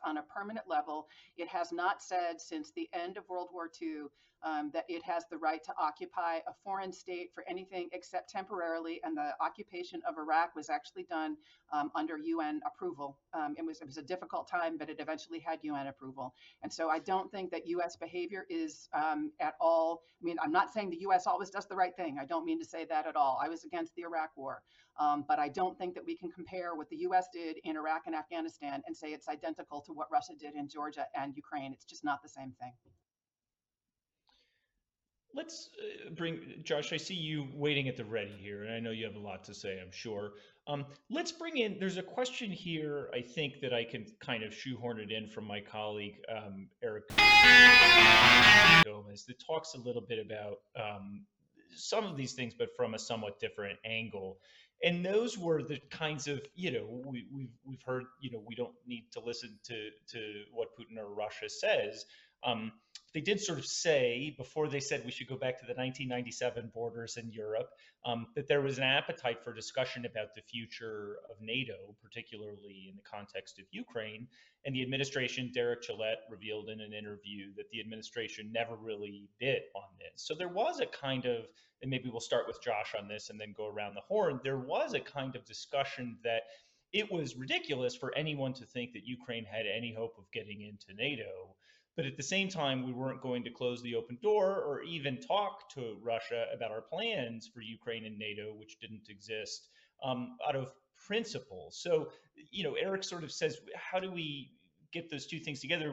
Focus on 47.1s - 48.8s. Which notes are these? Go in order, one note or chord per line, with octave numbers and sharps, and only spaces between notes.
G#4
B3
B4
F4
A2
B2
G#3
E3